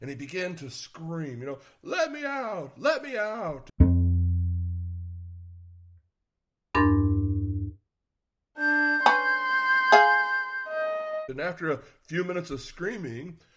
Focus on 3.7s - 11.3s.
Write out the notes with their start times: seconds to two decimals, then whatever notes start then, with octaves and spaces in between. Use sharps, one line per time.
3.80 F2 C4
6.75 E2 G2 D4 A#4 C6 A6
8.58 D4 G6
9.06 C#4 B4 C6
9.92 G#4 F5
10.68 D#5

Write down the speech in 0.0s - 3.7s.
and he began to scream, you know, let me out, let me out.